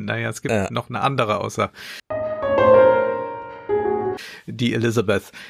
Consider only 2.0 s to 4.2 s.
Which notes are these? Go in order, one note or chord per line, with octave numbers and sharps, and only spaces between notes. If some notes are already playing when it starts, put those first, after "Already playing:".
D#5
C#5
C5
A#4
G#4
F#4
F#4